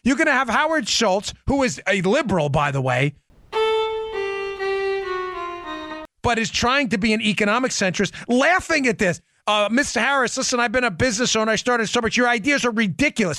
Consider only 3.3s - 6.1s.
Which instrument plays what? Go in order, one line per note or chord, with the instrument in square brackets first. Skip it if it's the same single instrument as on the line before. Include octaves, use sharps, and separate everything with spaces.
[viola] A4
G4
G4
F#4
F4
D#4